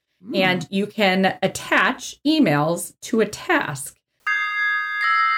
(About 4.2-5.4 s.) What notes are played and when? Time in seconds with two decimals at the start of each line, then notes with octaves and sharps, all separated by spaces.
4.27 D#6 G6 G#6 C7
5.01 E6 A#6 C7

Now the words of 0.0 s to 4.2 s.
Mm. And you can attach emails to a task.